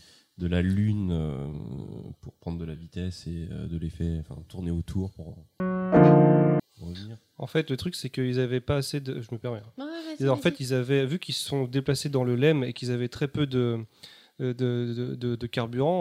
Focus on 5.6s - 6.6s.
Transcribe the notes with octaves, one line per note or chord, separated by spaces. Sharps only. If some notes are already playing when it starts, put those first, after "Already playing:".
Already playing: F#3
D3 F3 A#3 D#4